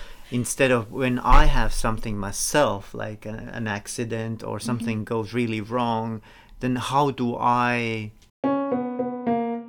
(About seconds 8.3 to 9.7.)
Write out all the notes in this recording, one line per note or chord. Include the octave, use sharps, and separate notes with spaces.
C#4
B3
B3
A#3